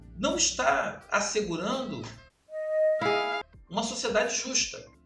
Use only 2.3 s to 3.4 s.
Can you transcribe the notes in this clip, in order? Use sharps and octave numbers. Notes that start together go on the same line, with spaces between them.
D#5
E4 G#4 F5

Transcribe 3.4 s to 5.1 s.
uma sociedade justa